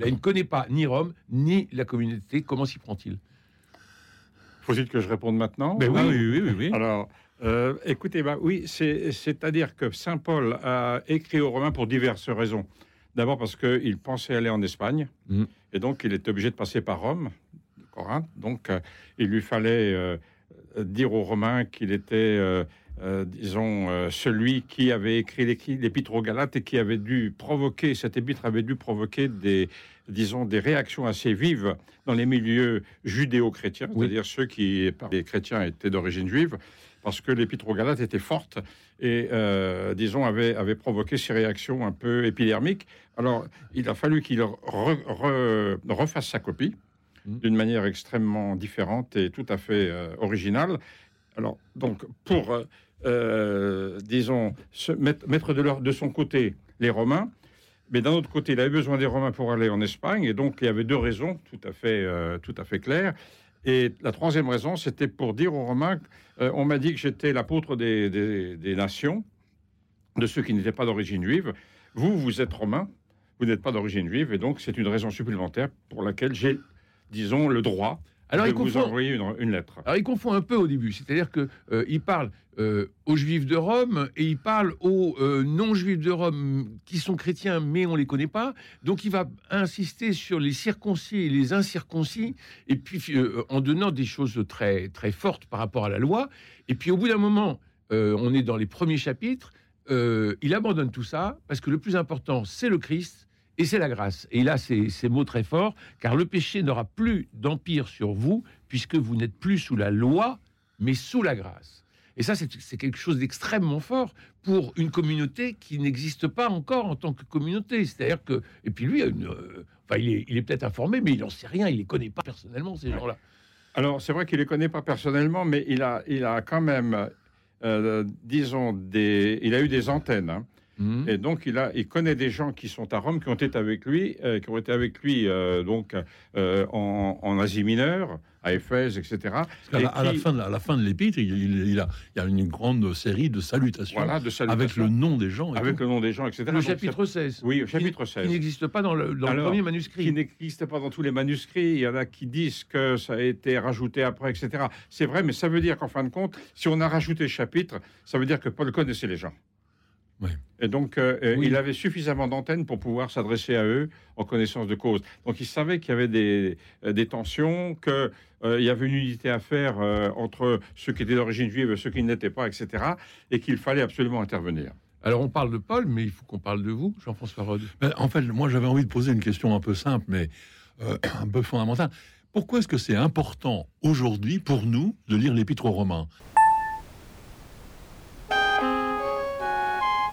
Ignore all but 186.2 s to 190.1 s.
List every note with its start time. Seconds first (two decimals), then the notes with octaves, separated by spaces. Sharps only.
186.37 A5
188.31 G#4 G5
188.62 C4
189.00 C#5
189.40 F#4 G#5
189.81 C6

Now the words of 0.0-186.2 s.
Là, il ne connaît pas ni Rome ni la communauté. Comment s'y prend-il? Faut-il que je réponde maintenant? Ben oui. oui, oui, oui, Alors, écoutez, bah, oui, c'est-à-dire que Saint Paul a écrit aux Romains pour diverses raisons. D'abord parce qu'il pensait aller en Espagne, mm. et donc il était obligé de passer par Rome. Donc, euh, il lui fallait euh, dire aux Romains qu'il était, euh, disons, celui qui avait écrit l'épître aux Galates et qui avait dû provoquer, cet épître avait dû provoquer des, disons, des réactions assez vives dans les milieux judéo-chrétiens, c'est-à-dire ceux qui, par les chrétiens, étaient d'origine juive parce que l'épître aux Galates était forte et, disons, avait, avait provoqué ces réactions un peu épidermiques. Alors, il a fallu qu'il refasse sa copie. Mmh. d'une manière extrêmement différente et tout à fait euh, originale. Alors, donc, pour, euh, euh, disons, mettre, de, de son côté les Romains, mais d'un autre côté, il avait besoin des Romains pour aller en Espagne, et donc il y avait deux raisons tout à fait, tout à fait claires. Et la troisième raison, c'était pour dire aux Romains, on m'a dit que j'étais l'apôtre des, des, des, nations, de ceux qui n'étaient pas d'origine juive. Vous, vous êtes Romains, vous n'êtes pas d'origine juive, et donc c'est une raison supplémentaire pour laquelle j'ai disons, le droit alors, il vous envoyer une, lettre. Alors, il confond un peu au début, c'est-à-dire que euh, il parle euh, aux Juifs de Rome et il parle aux euh, non-Juifs de Rome qui sont chrétiens, mais on les connaît pas. Donc, il va insister sur les circoncis et les incirconcis, et puis en donnant des choses très très fortes par rapport à la loi. Et puis, au bout d'un moment, on est dans les premiers chapitres. il abandonne tout ça parce que le plus important, c'est le Christ et c'est la grâce. Et là, c'est ces mots très forts, car le péché n'aura plus d'empire sur vous, puisque vous n'êtes plus sous la loi, mais sous la grâce. Et ça, c'est quelque chose d'extrêmement fort pour une communauté qui n'existe pas encore en tant que communauté. C'est-à-dire que, et puis lui, euh, enfin, il est, peut-être informé, mais il n'en sait rien, il les connaît pas personnellement ces gens-là. Alors, c'est vrai qu'il les connaît pas personnellement, mais il a, il a quand même, euh, disons, des, il a eu des antennes. Hein. Mhm. Et donc, il, a, il connaît des gens qui sont à Rome, qui ont été avec lui, euh, qui ont été avec lui euh, donc euh, en, Asie mineure, à Éphèse, etc. À, la, fin de, à la fin de l'épître, il, il, a, il y a une grande série de salutations, voilà, de salutations. avec le nom des gens. avec le nom des gens, etc. Le chapitre 16. Oui, le chapitre 16. Qui n'existe pas dans le, dans le premier manuscrit. Qui n'existe pas dans tous les manuscrits. Il y en a qui disent que ça a été rajouté après, etc. C'est vrai, mais ça veut dire qu'en fin de compte, si on a rajouté chapitre, ça veut dire que Paul connaissait les gens. Et donc, euh, euh, il avait suffisamment d'antennes pour pouvoir s'adresser à eux en connaissance de cause. Donc, il savait qu'il y avait des, euh, des tensions, qu'il y avait une unité à faire entre ceux qui étaient d'origine juive et ceux qui n'étaient pas, etc. Et qu'il fallait absolument intervenir. Alors, on parle de Paul, mais il faut qu'on parle de vous, Jean-François Rode. Ben, en fait, moi, j'avais envie de poser une question un peu simple, mais un peu fondamentale. Pourquoi est-ce que c'est important aujourd'hui pour nous de lire l'Épître aux Romains?